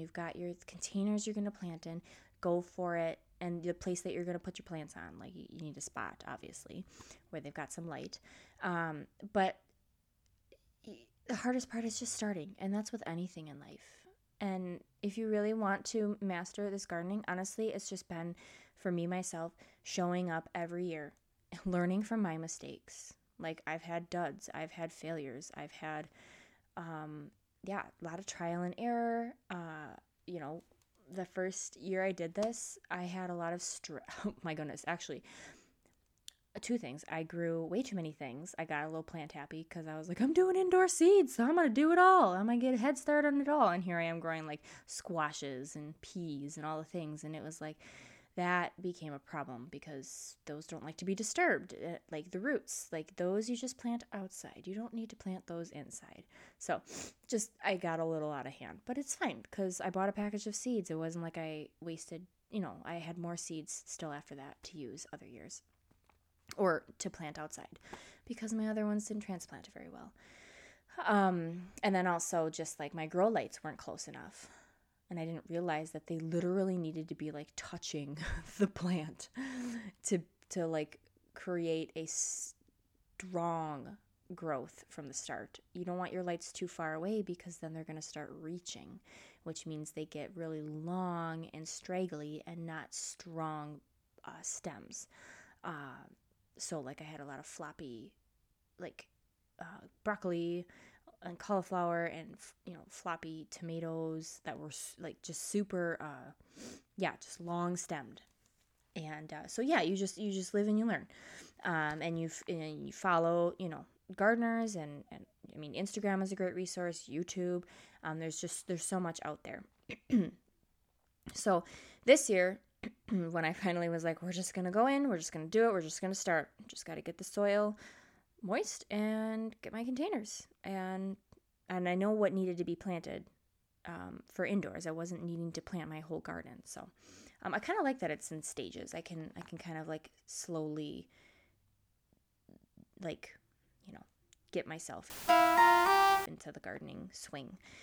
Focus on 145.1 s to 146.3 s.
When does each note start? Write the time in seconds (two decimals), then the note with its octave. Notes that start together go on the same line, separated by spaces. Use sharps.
145.28 E4 F5
145.57 F4 A#5
145.86 G4 D6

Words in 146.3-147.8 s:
into the gardening swing.